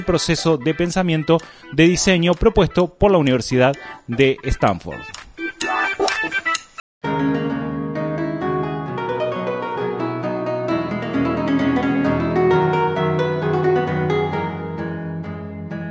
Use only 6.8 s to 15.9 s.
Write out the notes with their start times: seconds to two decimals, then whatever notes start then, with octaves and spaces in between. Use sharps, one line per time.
7.04 D#2 C#3 G#3 A#4
7.19 C#4
7.35 A#3
7.50 D#2 C#3 G#3
7.95 D#2 C#3 G#3 D#4
8.18 E4
8.41 D#2 C#3 G#3 F#4
8.63 G#4
8.86 B1 B2 F#3
8.98 A#4
9.09 B4
9.20 D#5
9.32 B1 B2 F#3 C#5
9.47 B4
9.62 A#4
9.77 B1 B2 F#3 G#4
10.00 E4
10.23 B1 B2 F#3 D#4
10.46 D#4
10.68 E2 B2 G#3 E4
10.91 G#3
11.02 A#3
11.13 E2 B2 G#3 C#4
11.25 E4
11.37 D#4
11.48 C#4
11.59 E2 B2 G#3 C#4
11.76 B3
11.83 C#4
12.04 E2 B2 G#3 D#4
12.20 E4
12.36 F#4
12.50 F#2 D#3 F#3 A#4
12.73 A#4
12.96 F#2 D#3 F#3 E5
13.19 B4
13.42 F#2 D#3 F#3 G#4
13.53 F#4
13.64 F#4
13.76 B3
13.87 F#2 D#3 F#3 B3
14.10 G#4
14.32 F#2 E3 G#3 A#4
14.78 F#2 E3 G#3
15.24 F#2 E3 G#3
15.71 E3 G#3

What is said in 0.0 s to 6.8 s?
proceso de pensamiento de diseño propuesto por la Universidad de Stanford.